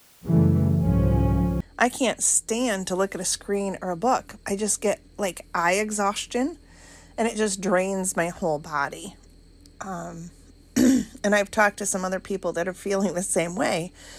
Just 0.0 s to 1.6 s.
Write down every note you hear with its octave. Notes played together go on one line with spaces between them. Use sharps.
F#2 C#3 E3 G3 A3
C2 G#2 D3 F3 C#4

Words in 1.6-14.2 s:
I can't stand to look at a screen or a book. I just get like eye exhaustion and it just drains my whole body. Um, and I've talked to some other people that are feeling the same way.